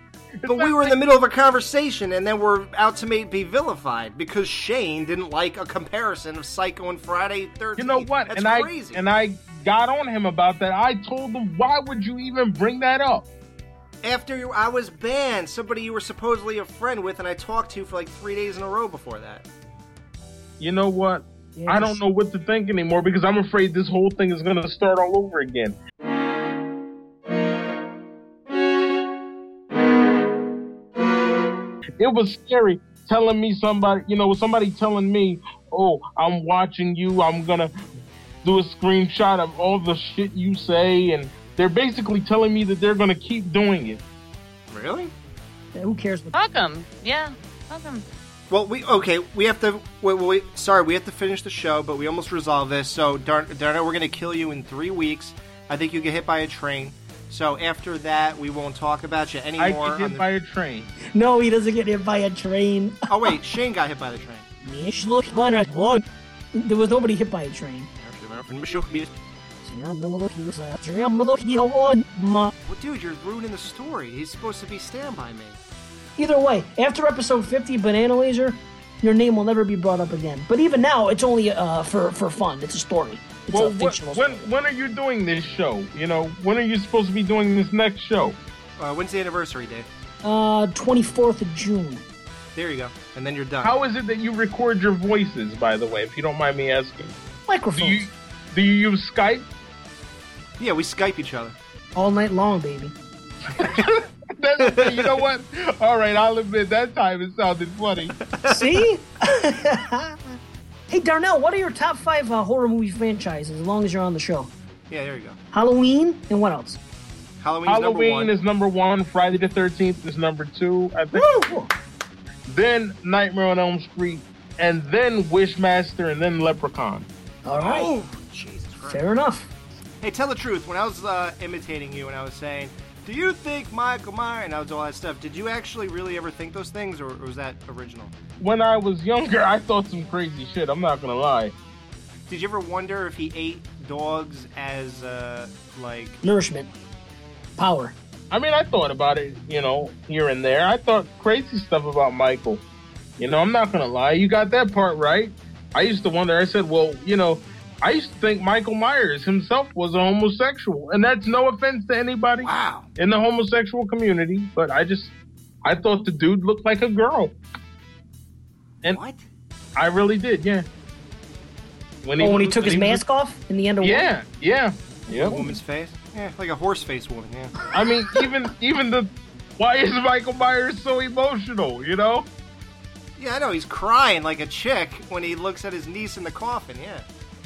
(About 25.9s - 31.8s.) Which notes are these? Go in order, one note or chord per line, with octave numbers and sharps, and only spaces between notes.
D#3 A#3 C#4 F4
F3 A#3 D#4 A#4 C#5
C#4 F#4 C#5
D#3 G#3 B3
F#3 A#3 F4 B4